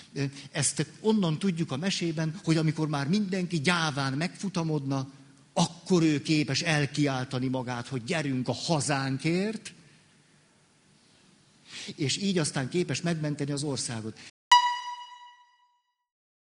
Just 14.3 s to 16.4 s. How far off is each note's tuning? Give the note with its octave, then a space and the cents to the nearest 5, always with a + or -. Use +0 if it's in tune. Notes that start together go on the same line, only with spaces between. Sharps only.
B5 -25